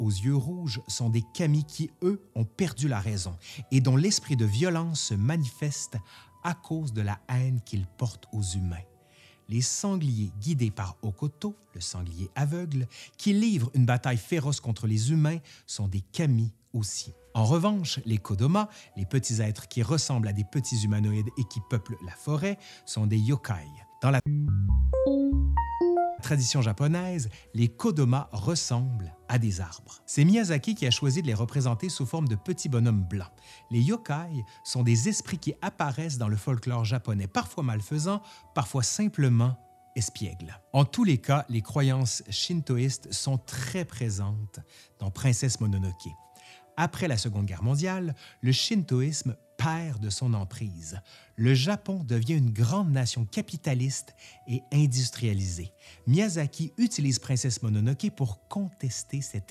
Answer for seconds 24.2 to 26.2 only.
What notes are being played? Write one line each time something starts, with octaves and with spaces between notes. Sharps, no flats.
D3
G2
C2
C5
C#4
C#2
A#5
F4
F5